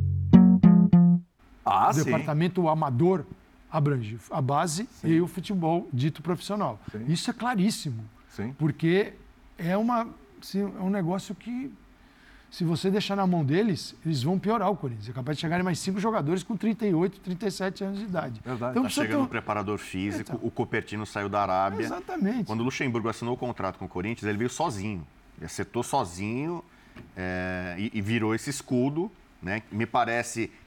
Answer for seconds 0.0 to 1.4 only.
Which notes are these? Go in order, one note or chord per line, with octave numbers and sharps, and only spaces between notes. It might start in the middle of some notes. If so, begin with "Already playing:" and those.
Already playing: F#2 C#3
F#3 A#3
F3 G#3
F3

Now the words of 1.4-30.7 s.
Ah, o sim. departamento amador abrange a base Sim. e o futebol dito profissional. Sim. Isso é claríssimo. Sim. Porque é, uma, assim, é um negócio que, se você deixar na mão deles, eles vão piorar o Corinthians. É capaz de chegarem mais cinco jogadores com 38, 37 anos de idade. Verdade. Então, tá chegando o ter... preparador físico, o Copertino saiu da Arábia. Exatamente. Quando o Luxemburgo assinou o contrato com o Corinthians, ele veio sozinho. Ele acertou sozinho é, e, e virou esse escudo. Né? Me parece